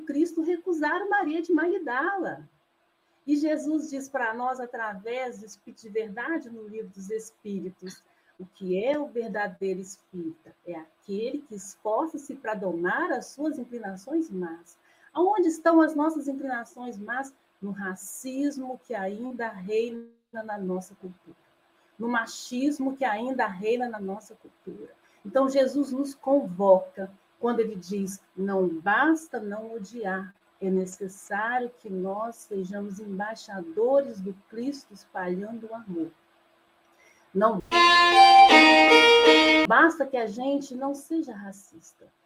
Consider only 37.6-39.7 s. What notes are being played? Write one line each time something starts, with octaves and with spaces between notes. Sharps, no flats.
F4
G5
D#4
A#4
D#4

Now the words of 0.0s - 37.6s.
Cristo recusaram Maria de Magdala. E Jesus diz para nós, através do Espírito de Verdade, no livro dos Espíritos, o que é o verdadeiro espírita? É aquele que esforça-se para domar as suas inclinações más. Aonde estão as nossas inclinações más? No racismo que ainda reina na nossa cultura. No machismo que ainda reina na nossa cultura. Então, Jesus nos convoca quando ele diz: não basta não odiar, é necessário que nós sejamos embaixadores do Cristo espalhando o amor. Não